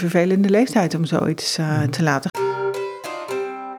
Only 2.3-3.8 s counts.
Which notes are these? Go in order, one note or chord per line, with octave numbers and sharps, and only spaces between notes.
C3 G3 A#4
B4 C5
D4 D#4 F4 F#4
G3 C4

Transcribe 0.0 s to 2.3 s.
vervelende leeftijd om zoiets uh, te laten